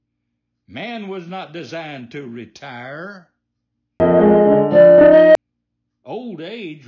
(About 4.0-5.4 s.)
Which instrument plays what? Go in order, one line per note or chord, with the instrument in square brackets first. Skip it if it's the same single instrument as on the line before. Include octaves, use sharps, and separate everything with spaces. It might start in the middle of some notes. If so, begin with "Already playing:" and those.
Already playing: [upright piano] F2 A#3 [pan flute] D#5
[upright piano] G#3
D3
[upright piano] F3 [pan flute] D5
[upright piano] D#4
[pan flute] D#5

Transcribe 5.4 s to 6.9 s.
Old age